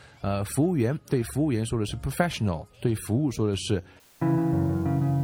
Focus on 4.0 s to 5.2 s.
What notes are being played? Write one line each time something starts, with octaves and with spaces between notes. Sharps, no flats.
C#3 E3
C#3
F#2
F#2
C#3
C#3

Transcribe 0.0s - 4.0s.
呃，服务员对服务员说的是 professional，对服务说的是